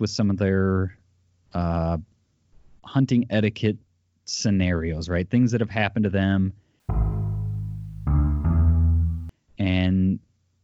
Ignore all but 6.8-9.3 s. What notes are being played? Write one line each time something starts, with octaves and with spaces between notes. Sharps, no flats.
G#1
D2
E2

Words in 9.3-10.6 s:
and